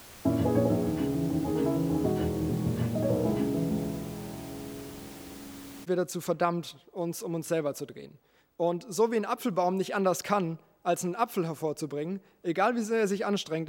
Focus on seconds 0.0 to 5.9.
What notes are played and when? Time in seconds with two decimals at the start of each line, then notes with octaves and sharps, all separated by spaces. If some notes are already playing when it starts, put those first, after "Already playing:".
0.25 A#2 C#4 E4
0.39 A#2
0.45 G#4 B4
0.55 A#1 C#5
0.65 A#1 G#4 B4
0.84 D#2
1.00 C#3
1.15 E3
1.30 D#2
1.44 D#2 G#4
1.55 C#3 A#4
1.66 E4 G#4
1.75 E3
1.89 D#2 G#4
2.04 E1 D#4 F#4
2.19 E2
2.34 D#3
2.50 E1
2.65 A#2
2.79 A#2
2.94 B1 D#5
3.02 C#5
3.09 B1 B4
3.16 A#4
3.24 C#2 E4 G#4
3.40 C#3
3.54 E3
3.69 C#2